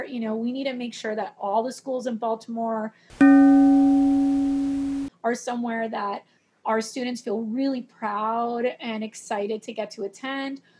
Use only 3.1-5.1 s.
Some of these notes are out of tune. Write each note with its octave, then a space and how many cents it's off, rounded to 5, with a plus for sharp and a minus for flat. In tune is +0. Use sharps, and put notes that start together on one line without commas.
C#4 +0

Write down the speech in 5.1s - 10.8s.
are somewhere that Our students feel really proud and excited to get to attend.